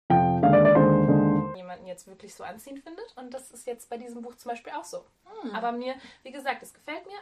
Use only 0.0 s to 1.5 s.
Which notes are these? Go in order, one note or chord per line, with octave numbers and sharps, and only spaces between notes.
F2 C3 F3 G5
D#2 D3 G#3 F5
D5
D5
D#2 D3 G#3 C5
D#2 D3 G#3